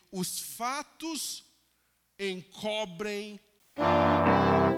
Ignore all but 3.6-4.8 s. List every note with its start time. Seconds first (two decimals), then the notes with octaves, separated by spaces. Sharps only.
3.79 F#2 E3 A#3 D4 F4
4.26 C2 E4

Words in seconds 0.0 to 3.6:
os fatos encobrem